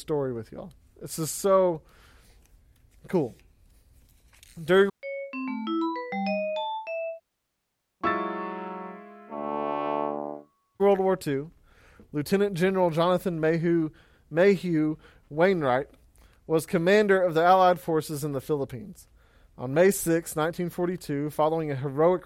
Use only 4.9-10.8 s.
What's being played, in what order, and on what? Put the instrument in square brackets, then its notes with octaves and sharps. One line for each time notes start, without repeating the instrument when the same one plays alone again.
[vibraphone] C#5
C4
A3
E4
B5
B4
G3
D#5
A5
E5
[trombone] F#3 [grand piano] G#3 E4 F4 [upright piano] C#6 E6 A6
[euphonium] D2 [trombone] A3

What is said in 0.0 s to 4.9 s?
story with y'all. This is so cool. During